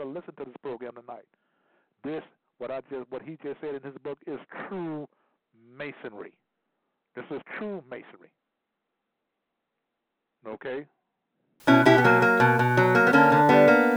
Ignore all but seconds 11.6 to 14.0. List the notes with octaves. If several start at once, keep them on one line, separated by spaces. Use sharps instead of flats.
B2 C#4 E4
B2 E4 G4
B3
F#3 A#3
A#3
B2
B2
F#3
A#3
B3
D3 A#3 C#4
D3
G3 B3
A#3